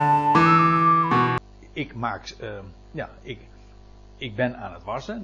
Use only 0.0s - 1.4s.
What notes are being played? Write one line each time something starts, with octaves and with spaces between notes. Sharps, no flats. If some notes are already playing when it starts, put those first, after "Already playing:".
Already playing: D3 A5
E3 D6
E6
D6
B5
B2 C#6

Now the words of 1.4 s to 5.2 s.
ik maak. ehm, ja, ik, ik ben aan het wassen.